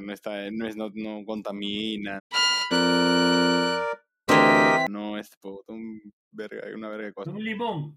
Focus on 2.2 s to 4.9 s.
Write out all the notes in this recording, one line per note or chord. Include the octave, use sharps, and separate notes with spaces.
B5 F6
F2 A#4 D5 F#6
D2 E3 C4 G4 A#4 D#5 B6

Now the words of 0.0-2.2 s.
no está, no es, no, no contamina,